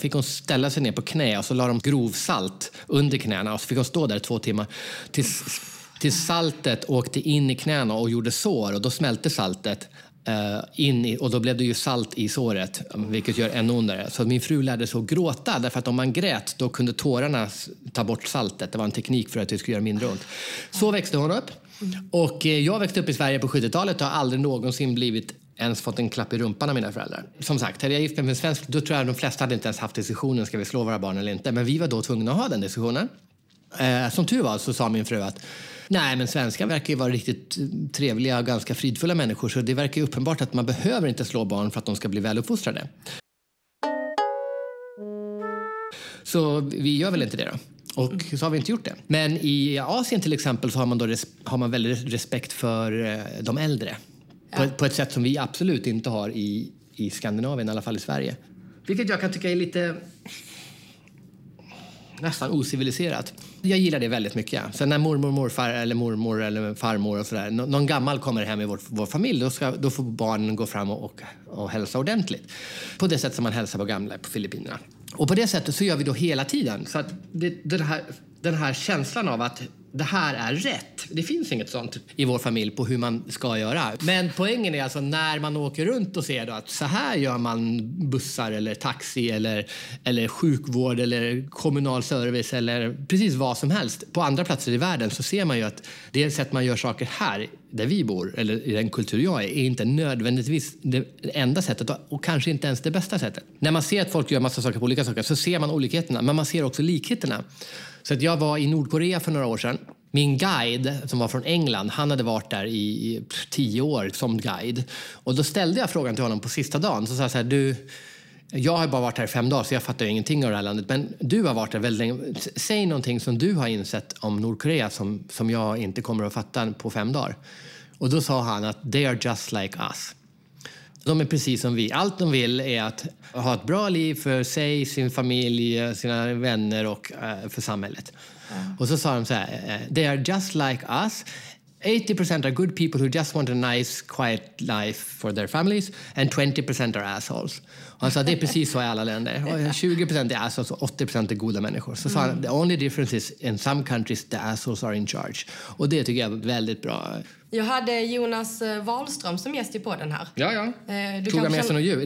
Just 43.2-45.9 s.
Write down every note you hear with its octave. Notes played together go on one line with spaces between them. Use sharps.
C4 D4 D#5
G#4 B4 C#5
G#3
A4